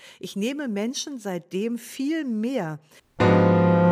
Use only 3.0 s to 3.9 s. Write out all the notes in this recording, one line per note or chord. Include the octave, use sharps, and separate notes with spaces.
G#2 F3 G#3 B3 D4 F#4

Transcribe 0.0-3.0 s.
Ich nehme Menschen seitdem viel mehr